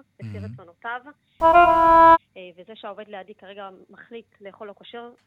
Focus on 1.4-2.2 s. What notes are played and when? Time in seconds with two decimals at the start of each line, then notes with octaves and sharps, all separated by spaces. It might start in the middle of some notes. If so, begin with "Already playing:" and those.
1.42 E4
1.53 F4
1.66 E4